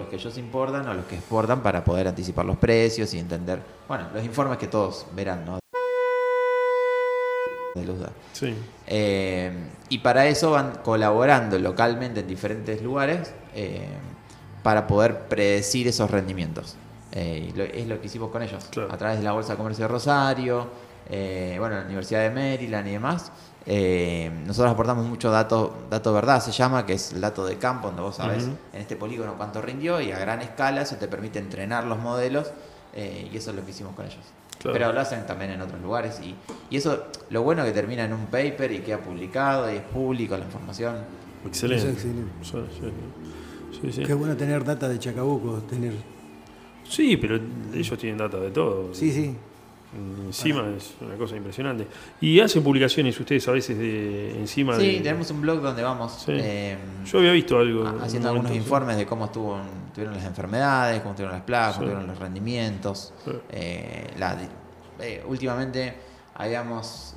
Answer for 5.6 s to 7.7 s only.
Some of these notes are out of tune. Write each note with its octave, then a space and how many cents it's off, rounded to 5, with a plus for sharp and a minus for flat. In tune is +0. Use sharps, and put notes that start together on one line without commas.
B4 +10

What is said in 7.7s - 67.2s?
Del USDA. Sí. Eh, y para eso van colaborando localmente en diferentes lugares eh, para poder predecir esos rendimientos. Eh, y lo- es lo que hicimos con ellos, Claro. a través de la Bolsa de Comercio de Rosario, eh, bueno, la Universidad de Maryland y demás. Eh, nosotros aportamos mucho dato, dato verdad, se llama, que es el dato de campo, donde vos sabés en este polígono cuánto rindió y a gran escala eso te permite entrenar los modelos eh, y eso es lo que hicimos con ellos. Claro. Pero lo hacen también en otros lugares y, y eso, lo bueno que termina en un paper y queda publicado y es público la información. Excelente. Es excelente. Sí, sí, sí, sí. Qué bueno tener data de Chacabuco, tener... Sí, pero ellos tienen data de todo. Sí, sí. Encima es una cosa impresionante. Y hacen publicaciones ustedes a veces de encima Sí, de. tenemos un blog donde vamos Sí. eh, Yo había visto algo. haciendo algunos momento, sí. informes de cómo estuvo, tuvieron las enfermedades, cómo tuvieron las plagas, cómo Sí. tuvieron los rendimientos. Sí. Eh, la- eh, últimamente habíamos...